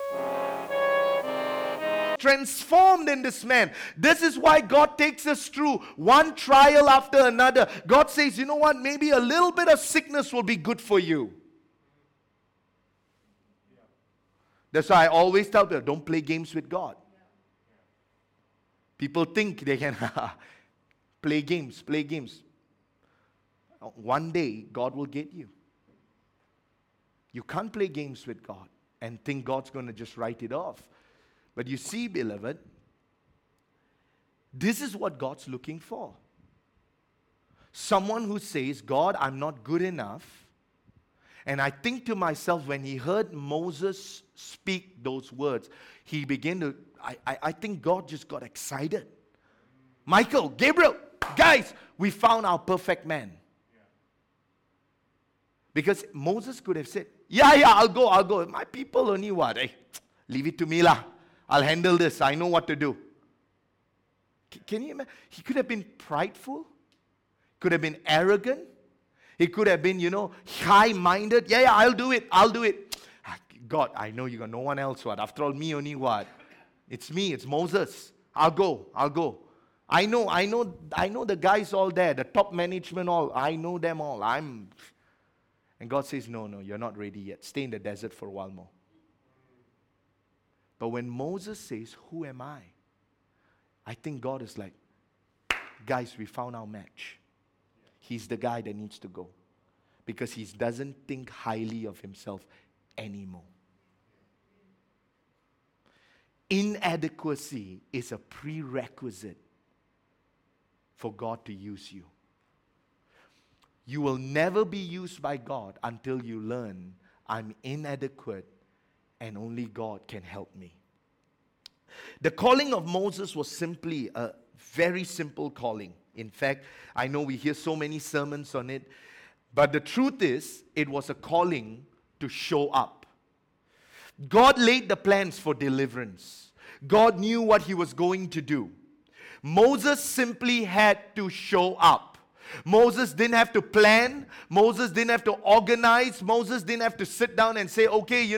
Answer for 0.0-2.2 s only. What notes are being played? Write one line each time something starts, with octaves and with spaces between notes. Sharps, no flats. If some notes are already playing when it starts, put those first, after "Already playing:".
Already playing: C#5
F2 C3 F3 G#3 C#4
G#2 E3 G3 C#5
F2 C3 D#3 G#3 C4 D5
C3 E3 G#3 B3 D#4 D#5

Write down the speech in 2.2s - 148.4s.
transformed in this man. This is why God takes us through one trial after another. God says, you know what? Maybe a little bit of sickness will be good for you. That's why I always tell people don't play games with God. People think they can play games, play games. One day, God will get you. You can't play games with God and think God's going to just write it off. But you see, beloved, this is what God's looking for. Someone who says, God, I'm not good enough. And I think to myself, when he heard Moses speak those words, he began to, I, I, I think God just got excited. Michael, Gabriel, guys, we found our perfect man. Because Moses could have said, Yeah, yeah, I'll go, I'll go. My people only what? Hey, leave it to me, lah. I'll handle this. I know what to do. C- can you imagine? He could have been prideful, could have been arrogant, he could have been, you know, high minded. Yeah, yeah, I'll do it, I'll do it. Ah, God, I know you got no one else. What? After all, me only what? It's me, it's Moses. I'll go, I'll go. I know, I know, I know the guys all there, the top management all. I know them all. I'm and God says, No, no, you're not ready yet. Stay in the desert for a while more. But when Moses says, Who am I? I think God is like, Guys, we found our match. He's the guy that needs to go because he doesn't think highly of himself anymore. Inadequacy is a prerequisite for God to use you. You will never be used by God until you learn I'm inadequate and only God can help me. The calling of Moses was simply a very simple calling. In fact, I know we hear so many sermons on it, but the truth is, it was a calling to show up. God laid the plans for deliverance. God knew what he was going to do. Moses simply had to show up. Moses didn't have to plan. Moses didn't have to organize. Moses didn't have to sit down and say, okay, you